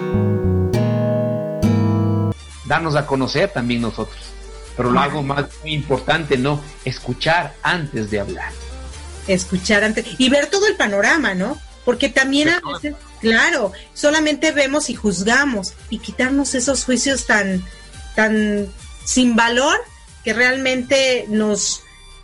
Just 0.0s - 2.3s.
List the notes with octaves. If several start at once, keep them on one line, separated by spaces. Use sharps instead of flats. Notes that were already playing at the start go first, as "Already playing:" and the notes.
Already playing: D#3 F#3 B3 F#4
G#2
F#2
A#2 D#3 G#3 B3
G#2 E3 A#3 E4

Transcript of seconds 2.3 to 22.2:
darnos a conocer también nosotros. Pero lo algo más muy importante, ¿no? Escuchar antes de hablar. Escuchar antes y ver todo el panorama, ¿no? Porque también a veces, claro, solamente vemos y juzgamos y quitarnos esos juicios tan, tan sin valor que realmente nos,